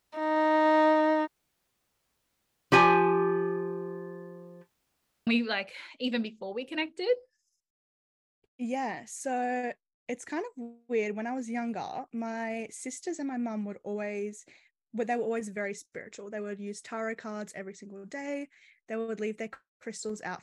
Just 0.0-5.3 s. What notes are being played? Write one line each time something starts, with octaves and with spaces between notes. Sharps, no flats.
D#4
F3 G4 G#5